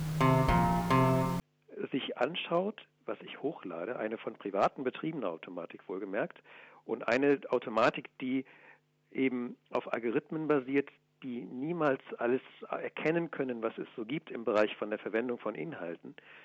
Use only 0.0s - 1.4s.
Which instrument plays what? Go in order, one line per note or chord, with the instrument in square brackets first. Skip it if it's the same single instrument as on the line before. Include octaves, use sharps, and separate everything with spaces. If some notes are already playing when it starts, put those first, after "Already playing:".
Already playing: [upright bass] D#3
[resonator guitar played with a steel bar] C3
[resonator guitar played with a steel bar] A#2 [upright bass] F3
[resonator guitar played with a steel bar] C3